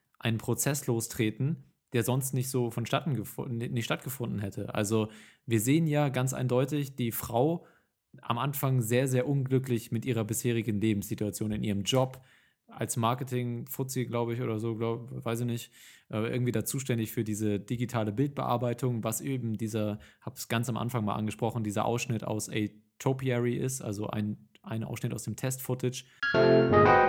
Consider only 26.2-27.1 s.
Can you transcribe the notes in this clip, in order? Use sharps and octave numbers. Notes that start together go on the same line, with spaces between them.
F6 G#6
C3 F3 A3 F6
G1 G2 A#2 G#3 G#4 D#5
F#4 B4 C5 D#5 F#5 G5